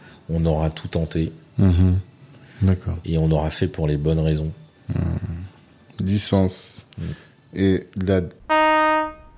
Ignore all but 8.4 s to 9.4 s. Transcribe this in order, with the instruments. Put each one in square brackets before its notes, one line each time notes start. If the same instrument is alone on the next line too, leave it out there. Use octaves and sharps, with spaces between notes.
[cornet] D#4